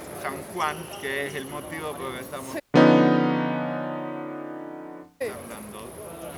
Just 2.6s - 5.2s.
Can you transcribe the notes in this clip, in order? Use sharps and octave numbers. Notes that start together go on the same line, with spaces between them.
D3 F3 B3 C#4 D#4